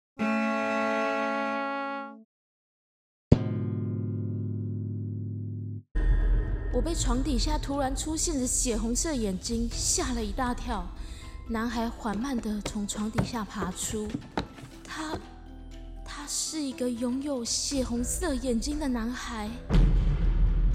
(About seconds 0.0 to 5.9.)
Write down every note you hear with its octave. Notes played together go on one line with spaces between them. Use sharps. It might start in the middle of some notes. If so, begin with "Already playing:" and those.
A3 C#4
G#2 B2 D3 F3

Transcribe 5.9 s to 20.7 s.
我被床底下突然出现的血红色眼睛吓了一大跳。男孩缓慢的从床底下爬出，他他是一个拥有血红色眼睛的男孩。